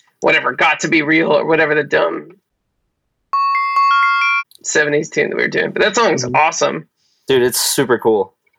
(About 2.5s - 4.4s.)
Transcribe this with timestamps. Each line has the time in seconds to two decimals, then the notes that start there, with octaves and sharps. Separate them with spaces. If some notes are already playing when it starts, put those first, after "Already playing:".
3.33 C#6
3.55 C7
3.76 C#6
3.91 F6
4.03 C7
4.21 D7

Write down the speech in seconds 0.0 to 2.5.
whatever got to be real or whatever the dumb